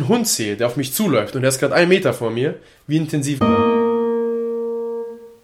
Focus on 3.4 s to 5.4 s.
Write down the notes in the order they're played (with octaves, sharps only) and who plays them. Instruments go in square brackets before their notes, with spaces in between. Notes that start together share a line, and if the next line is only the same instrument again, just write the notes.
[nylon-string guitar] A#3 D#5